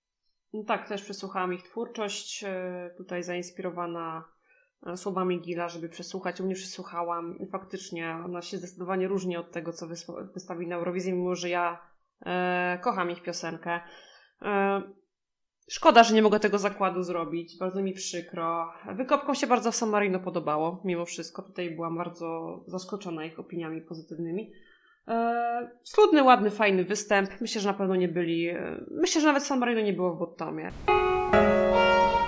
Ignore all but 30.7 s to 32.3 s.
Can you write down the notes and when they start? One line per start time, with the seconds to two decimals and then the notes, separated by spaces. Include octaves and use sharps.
30.88 F#4 G#4
31.33 F#3 G#3 E5
31.73 A#4